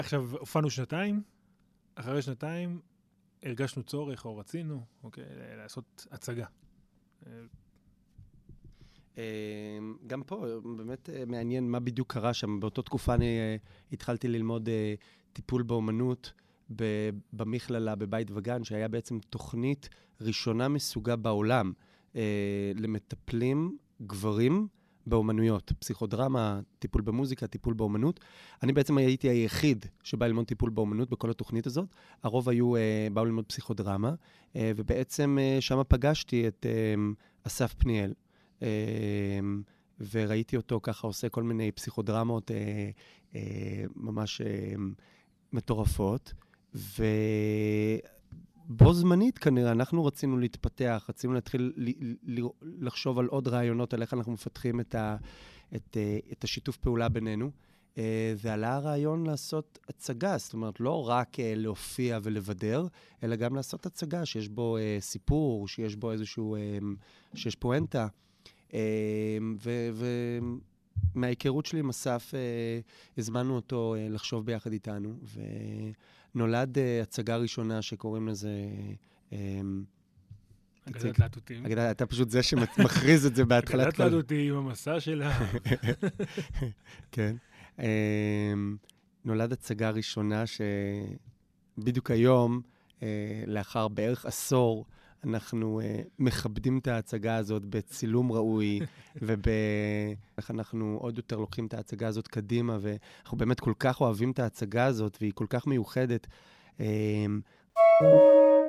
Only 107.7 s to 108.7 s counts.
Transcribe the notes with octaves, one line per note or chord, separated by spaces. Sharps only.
E5 C#6
D#3 C#5
D#4
D#4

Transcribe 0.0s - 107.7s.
עכשיו הופענו שנתיים, אחרי שנתיים הרגשנו צורך או רצינו, אוקיי, לעשות הצגה. אה, גם פה באמת אה, מעניין מה בדיוק קרה שם. באותה תקופה אני אה, התחלתי ללמוד אה, טיפול באומנות במכללה בבית וגן, שהיה בעצם תוכנית ראשונה מסוגה בעולם למטפלים גברים באומנויות, פסיכודרמה, טיפול במוזיקה, טיפול באומנות. אני בעצם הייתי היחיד שבא ללמוד טיפול באומנות בכל התוכנית הזאת. הרוב היו, אה, באו ללמוד פסיכודרמה, אה, ובעצם אה, שם פגשתי את אה, אסף פניאל. אמ, וראיתי אותו ככה עושה כל מיני פסיכודרמות אה, אה, ממש אה, מטורפות, ובו זמנית כנראה אנחנו רצינו להתפתח, רצינו להתחיל לחשוב על עוד רעיונות, על איך אנחנו מפתחים את, ה, את, את השיתוף פעולה בינינו. ועלה הרעיון לעשות הצגה, זאת אומרת, לא רק להופיע ולבדר, אלא גם לעשות הצגה שיש בו סיפור, שיש בו איזשהו, שיש פואנטה. אמ, ומההיכרות שלי עם אסף, אה, הזמנו אותו אה, לחשוב ביחד איתנו, ונולד אה, הצגה ראשונה שקוראים לזה... אמ, אגדת להטוטים. אגדה, אתה פשוט זה שמכריז את זה בהתחלת אגדת להטוטים, המסע שלה. כן. אמ, נולד הצגה ראשונה שבדיוק היום, לאחר בערך עשור, אנחנו אה, מכבדים את ההצגה הזאת בצילום ראוי, ואיך אנחנו עוד יותר לוקחים את ההצגה הזאת קדימה, ואנחנו באמת כל כך אוהבים את ההצגה הזאת, והיא כל כך מיוחדת. אמ, אני